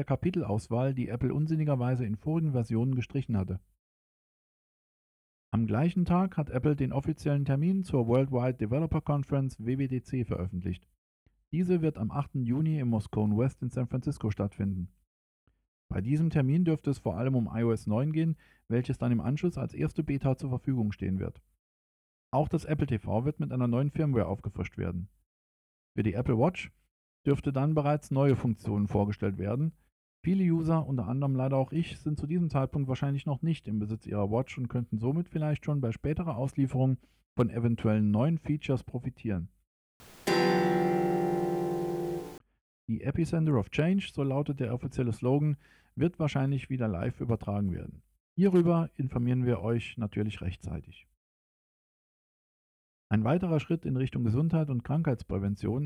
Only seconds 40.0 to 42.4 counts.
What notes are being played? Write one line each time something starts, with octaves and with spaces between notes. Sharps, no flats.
E2 D3 F3 F#3 G4